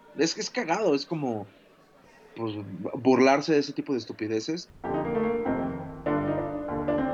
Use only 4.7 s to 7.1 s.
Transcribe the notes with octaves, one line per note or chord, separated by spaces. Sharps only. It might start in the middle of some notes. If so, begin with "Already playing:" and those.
F2 G4
D3
D#4
A#3
A3
A#3
F2 C3 D#3 C4
G2 D3 D4
D#4
D4
D#2 D3
D4
C4